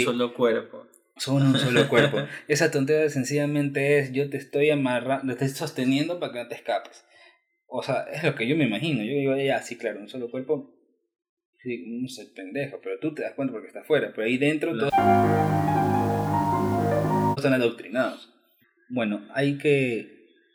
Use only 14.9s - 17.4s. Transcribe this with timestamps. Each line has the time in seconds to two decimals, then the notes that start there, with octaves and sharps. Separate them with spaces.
14.92 G5
14.98 G#1 F5
15.23 D#3
15.36 G5
15.49 G2
15.68 G#5
15.75 G#1 G5
15.94 G#5
16.01 D#3
16.14 G#5
16.27 G2
16.33 A#5
16.53 G#1 C6
16.72 F5
16.78 D#3
16.91 D5
17.04 G#1
17.10 A#5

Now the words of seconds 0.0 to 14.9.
un solo cuerpo. Son un solo cuerpo. Esa tontería sencillamente es yo te estoy amarrando, te estoy sosteniendo para que no te escapes. O sea, es lo que yo me imagino. Yo digo, ya, sí, claro, un solo cuerpo no sé, pendejo, pero tú te das cuenta porque está afuera, pero ahí dentro todos